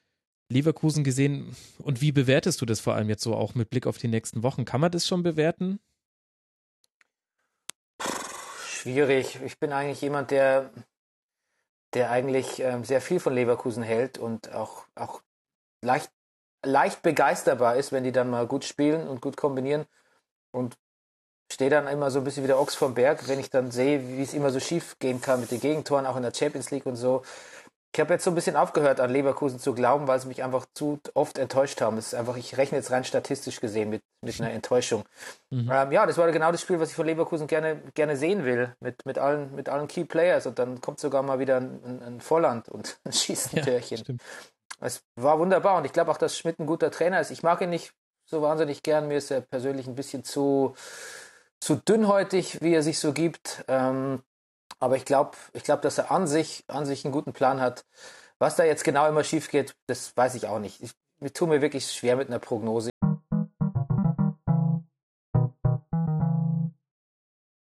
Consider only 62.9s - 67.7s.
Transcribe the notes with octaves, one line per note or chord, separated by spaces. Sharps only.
D#3 G3
E3 G#3
D#3 G3
A#2 C#3
B2 D#3
G3
C#3 E3
D#3 G3
C#3 E3
B2 D#3
B2 D#3
E3
D#3
C#3 E3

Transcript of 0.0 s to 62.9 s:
Leverkusen gesehen und wie bewertest du das vor allem jetzt so auch mit Blick auf die nächsten Wochen? Kann man das schon bewerten? Schwierig. Ich bin eigentlich jemand, der, der eigentlich ähm, sehr viel von Leverkusen hält und auch, auch leicht, leicht begeisterbar ist, wenn die dann mal gut spielen und gut kombinieren. Und stehe dann immer so ein bisschen wie der Ochs vom Berg, wenn ich dann sehe, wie es immer so schief gehen kann mit den Gegentoren, auch in der Champions League und so. Ich habe jetzt so ein bisschen aufgehört, an Leverkusen zu glauben, weil sie mich einfach zu oft enttäuscht haben. Es ist einfach, ich rechne jetzt rein statistisch gesehen mit, mit einer Enttäuschung. Mhm. Ähm, ja, das war genau das Spiel, was ich von Leverkusen gerne, gerne sehen will, mit, mit allen, mit allen Key Players. Und dann kommt sogar mal wieder ein, ein, Volland und schießt ein ja, Törchen. Stimmt. Es war wunderbar und ich glaube auch, dass Schmidt ein guter Trainer ist. Ich mag ihn nicht so wahnsinnig gern. Mir ist er persönlich ein bisschen zu, zu dünnhäutig, wie er sich so gibt. Ähm, aber ich glaube, ich glaube, dass er an sich, an sich einen guten Plan hat. Was da jetzt genau immer schief geht, das weiß ich auch nicht. Ich, ich tue mir wirklich schwer mit einer Prognose.